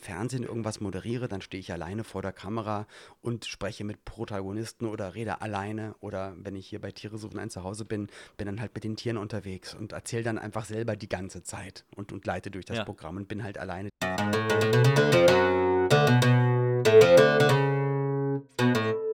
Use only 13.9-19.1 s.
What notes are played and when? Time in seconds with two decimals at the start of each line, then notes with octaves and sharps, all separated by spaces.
14.02 F#2
14.18 G#2
14.33 A2
14.50 G#2
14.61 A2
14.73 B2
14.84 C#3
14.96 D2 D3
15.12 F2 F3
15.28 F#2 F#3
15.90 D2 D3
16.07 B2
16.22 B2
16.85 A2 A3
17.01 F2 F3
17.17 D2 D3
17.40 D3
17.49 C#3
18.59 B2
18.75 A2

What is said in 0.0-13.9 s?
Fernsehen irgendwas moderiere, dann stehe ich alleine vor der Kamera und spreche mit Protagonisten oder rede alleine oder wenn ich hier bei Tiere suchen ein Zuhause bin, bin dann halt mit den Tieren unterwegs und erzähle dann einfach selber die ganze Zeit und, und leite durch das ja. Programm und bin halt alleine